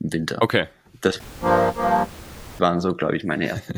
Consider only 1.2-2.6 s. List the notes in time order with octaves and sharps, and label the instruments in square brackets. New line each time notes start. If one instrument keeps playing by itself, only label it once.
[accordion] G2 F3 A#3
G2 F3 A#3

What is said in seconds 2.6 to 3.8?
waren so, glaube ich, meine ersten